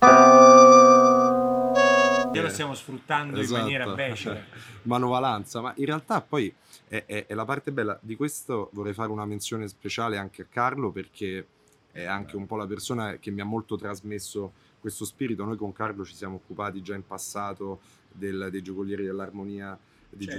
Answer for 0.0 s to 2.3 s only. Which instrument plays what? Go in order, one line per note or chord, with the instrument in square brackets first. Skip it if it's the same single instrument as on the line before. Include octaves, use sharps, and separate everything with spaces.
[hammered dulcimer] C3 B3 [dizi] D6
[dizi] C#5